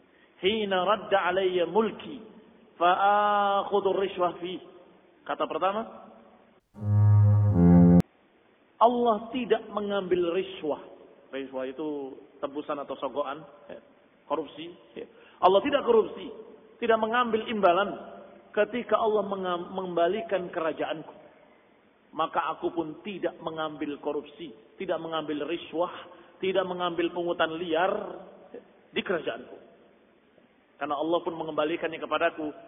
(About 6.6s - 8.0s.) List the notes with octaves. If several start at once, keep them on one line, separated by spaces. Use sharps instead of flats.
G#2
F2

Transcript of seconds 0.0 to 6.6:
Hina radda alayya mulki fa'akhudhu rishwah fi. Kata pertama,